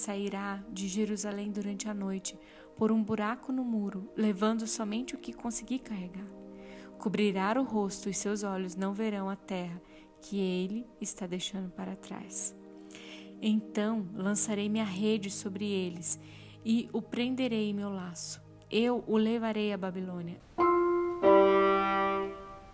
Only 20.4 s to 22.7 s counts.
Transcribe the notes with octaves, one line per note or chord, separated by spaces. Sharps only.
F4 C6 E6
G3 E4 D5 B5